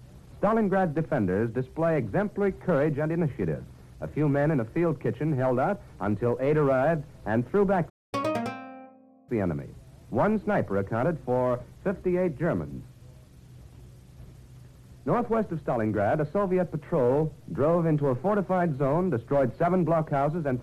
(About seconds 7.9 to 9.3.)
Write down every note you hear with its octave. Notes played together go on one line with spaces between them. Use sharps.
C#4
D#4
A#3
C4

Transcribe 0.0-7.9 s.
Stalingrad defenders display exemplary courage and initiative. A few men in a field kitchen held out until aid arrived and threw back